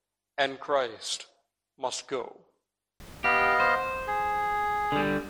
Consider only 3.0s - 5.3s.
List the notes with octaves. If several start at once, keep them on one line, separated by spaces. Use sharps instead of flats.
B3 G4 D#5 F5
C5
G#4
D3 G3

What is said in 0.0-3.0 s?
and Christ must go.